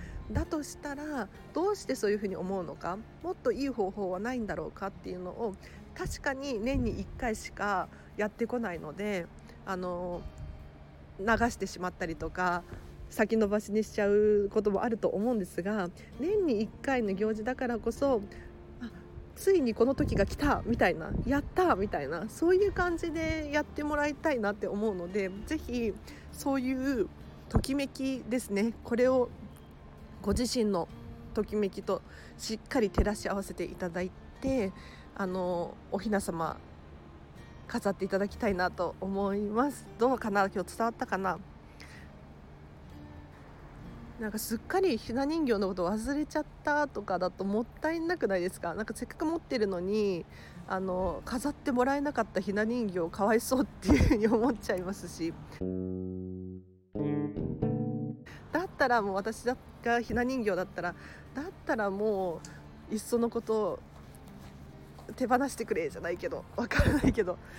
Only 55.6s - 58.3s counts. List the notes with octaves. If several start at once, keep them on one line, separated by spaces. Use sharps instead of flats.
F#2
G#2 D3
F1 D#2
A#2 D3 A3 B3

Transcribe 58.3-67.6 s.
だったらもう私がひな人形だったらだったらもういっそのこと手放してくれじゃないけどわからないけどっ